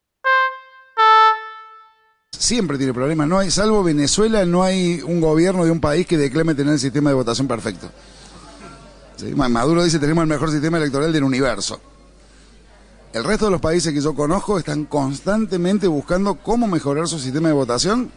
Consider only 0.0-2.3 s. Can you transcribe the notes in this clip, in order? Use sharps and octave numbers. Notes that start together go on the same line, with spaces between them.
C5
A4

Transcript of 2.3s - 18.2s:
siempre tiene problemas, no hay, salvo Venezuela, no hay un gobierno de un país que declame tener el sistema de votación perfecto. Maduro dice tenemos el mejor sistema electoral del universo. El resto de los países que yo conozco están constantemente buscando cómo mejorar su sistema de votación